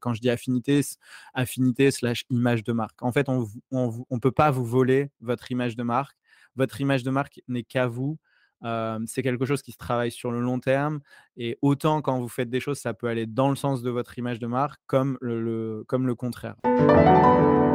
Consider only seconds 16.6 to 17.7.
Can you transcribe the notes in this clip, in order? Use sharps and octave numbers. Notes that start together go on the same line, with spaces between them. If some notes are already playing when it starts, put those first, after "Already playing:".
B3 A5
D3
D5
E2 E5
F#3 F#5
A5
B3 B5
D3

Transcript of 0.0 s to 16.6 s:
Quand je dis affinité, affinité slash image de marque. En fait, on on peut pas vous voler votre image de marque. Votre image de marque n'est qu'à vous c'est quelque chose qui se travaille sur le long terme. Et autant quand vous faites des choses, ça peut aller dans le sens de votre image de marque, comme le, comme le contraire.